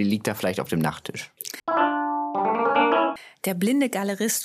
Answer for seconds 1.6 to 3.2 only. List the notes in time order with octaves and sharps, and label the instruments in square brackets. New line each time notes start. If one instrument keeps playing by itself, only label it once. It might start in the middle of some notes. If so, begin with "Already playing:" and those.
[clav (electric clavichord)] E4
D4 F4
G3
A3
A#3
C#4
A#3 D4
C#4 E4